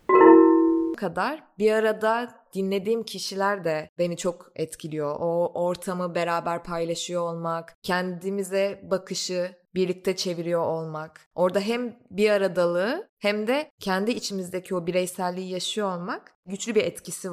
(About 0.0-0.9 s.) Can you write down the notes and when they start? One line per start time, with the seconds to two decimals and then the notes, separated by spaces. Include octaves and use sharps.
0.09 F#4
0.15 A#4
0.21 E4